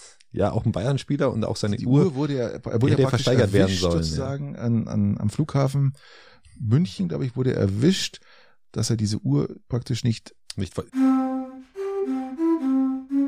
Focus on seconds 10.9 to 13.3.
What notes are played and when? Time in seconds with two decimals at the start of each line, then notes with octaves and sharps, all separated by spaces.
10.94 C4
11.76 G4
12.05 C4
12.37 E4
12.60 C4
13.10 C#4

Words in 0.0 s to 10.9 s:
Ja, auch ein Bayern-Spieler und auch seine Die Uhr. Uhr wurde ja, er wurde ja versteigert werden sollen, ja. sozusagen an, an, am Flughafen München, glaube ich, wurde er erwischt, dass er diese Uhr praktisch nicht, nicht